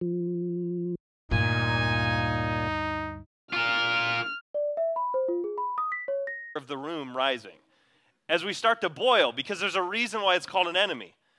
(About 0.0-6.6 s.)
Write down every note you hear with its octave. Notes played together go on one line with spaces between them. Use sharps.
F3
D2 G2 A#2 D#4 G#5
F4 A#4 F6
D5
E5
B5
C5
F4
G#4
B5
D#6
B6
C#5
A#6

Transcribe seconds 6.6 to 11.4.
of the room rising as we start to boil because there's a reason why it's called an enemy.